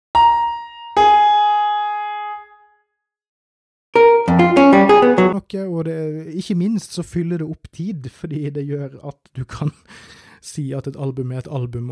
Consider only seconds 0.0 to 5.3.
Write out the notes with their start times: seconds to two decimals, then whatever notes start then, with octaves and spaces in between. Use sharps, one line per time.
0.15 A#5
0.97 G#4
3.96 A#4
4.28 F2
4.39 F4
4.57 C#4
4.73 G3
4.89 G#4
5.02 B3
5.18 F#3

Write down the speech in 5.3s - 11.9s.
noe, og det, ikke minst så fyller det opp tid, fordi det gjør at du kan si at et album er et album